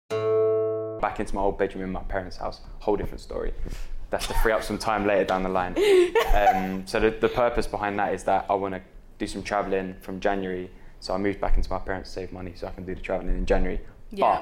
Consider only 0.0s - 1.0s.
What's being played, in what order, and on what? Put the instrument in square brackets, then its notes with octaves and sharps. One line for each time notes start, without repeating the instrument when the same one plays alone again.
[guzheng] A2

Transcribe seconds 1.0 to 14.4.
back into my old bedroom in my parents' house. Whole different story. That's to free up some time later down the line. Um, so the, the purpose behind that is that I want to do some traveling from January. So I moved back into my parents to save money so I can do the traveling in January. Yeah.